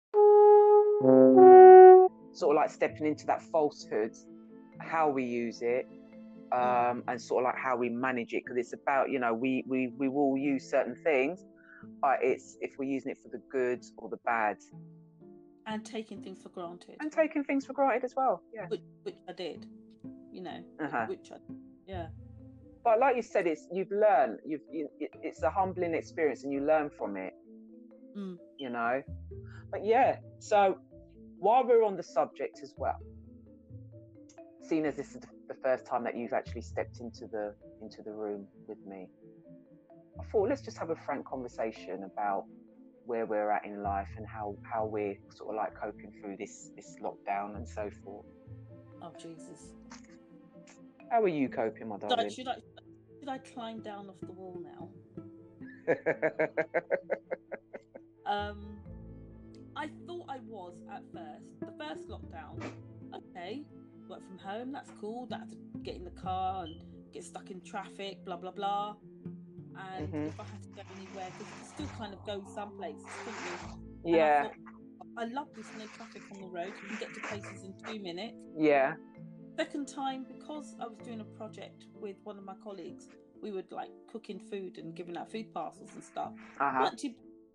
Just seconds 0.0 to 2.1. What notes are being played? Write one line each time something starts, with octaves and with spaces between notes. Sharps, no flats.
G#4
C3
F#4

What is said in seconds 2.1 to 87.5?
sort of like stepping into that falsehood, how we use it. Um, and sort of like how we manage it because it's about you know we, we we will use certain things but it's if we're using it for the good or the bad and taking things for granted, and taking things for granted as well yeah which, which I did, you know, uh-huh. which I, yeah, but like you said it's you've learned you've you, it's a humbling experience and you learn from it Mm. you know but yeah so while we're on the subject as well seeing as this is the first time that you've actually stepped into the into the room with me i thought let's just have a frank conversation about where we're at in life and how how we're sort of like coping through this this lockdown and so forth oh Jesus. How are you coping my I, darling should I should I climb down off the wall now? Um, I thought I was at first. The first lockdown, okay, work from home, that's cool. Don't have to get in the car and get stuck in traffic, blah blah blah. And Mhm. if I had to go anywhere, because you can still kind of go some places, couldn't? And I yeah thought, I love this no traffic on the road. You can get to places in two minutes. yeah Second time, because I was doing a project with one of my colleagues, we would like cooking food and giving out food parcels and stuff uh-huh too,